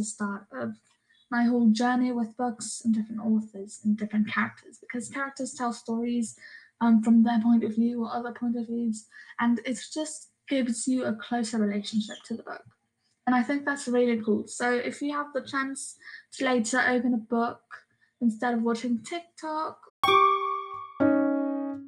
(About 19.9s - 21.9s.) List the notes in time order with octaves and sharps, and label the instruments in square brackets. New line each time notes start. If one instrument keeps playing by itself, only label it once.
[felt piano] G4 G5 [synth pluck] C#6 D6
[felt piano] C#4 D#4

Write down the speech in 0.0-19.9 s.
the start of my whole journey with books and different authors and different characters because characters tell stories um, from their point of view or other point of views, and it just gives you a closer relationship to the book. And I think that's really cool. So if you have the chance to later open a book instead of watching TikTok